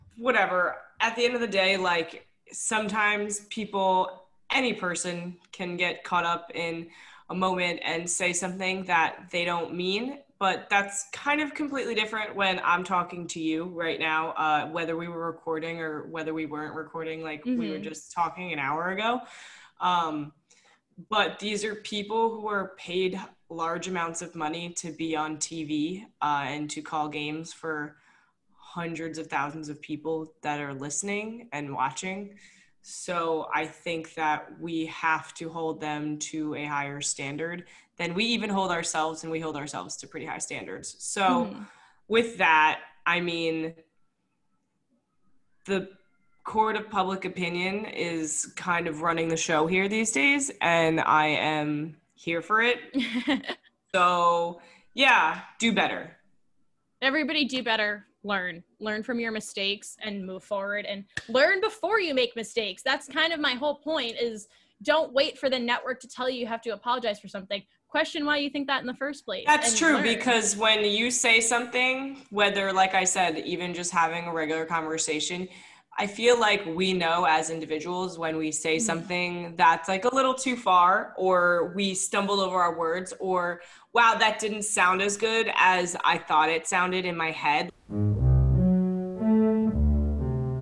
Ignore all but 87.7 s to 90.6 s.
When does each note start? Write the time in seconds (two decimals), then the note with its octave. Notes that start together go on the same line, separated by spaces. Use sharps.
87.91 G#2
88.19 C2
88.58 F#3
89.20 A3
89.75 D2
90.21 C3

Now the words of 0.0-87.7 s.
whatever. At the end of the day, like sometimes people, any person can get caught up in a moment and say something that they don't mean. But that's kind of completely different when I'm talking to you right now, uh, whether we were recording or whether we weren't recording, like mm-hmm. we were mm-hmm. just talking an hour ago. Um, but these are people who are paid large amounts of money to be on TV uh, and to call games for hundreds of thousands of people that are listening and watching. So I think that we have to hold them to a higher standard than we even hold ourselves, and we hold ourselves to pretty high standards. So mm. with that, I mean, the court of public opinion is kind of running the show here these days, and I am here for it. so yeah, do better. Everybody do better learn learn from your mistakes and move forward and learn before you make mistakes that's kind of my whole point is don't wait for the network to tell you you have to apologize for something question why you think that in the first place that's true learn. because when you say something whether like i said even just having a regular conversation I feel like we know as individuals when we say mm-hmm. something that's like a little too far, or we stumble over our words, or wow, that didn't sound as good as I thought it sounded in my head.